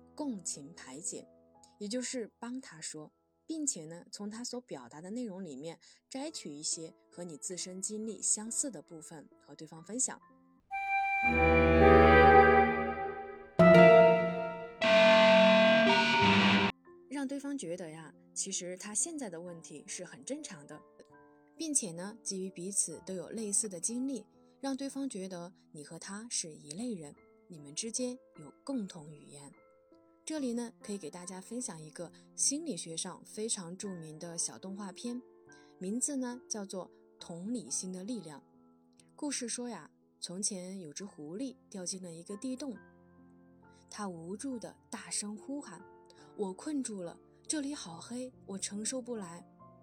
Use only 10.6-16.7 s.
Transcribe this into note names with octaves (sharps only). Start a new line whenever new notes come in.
G5
D#2 E3
G4 G#4 C#5
F3 E5
A#4 F5
A#3 E5
G4 A#5
G#2 G3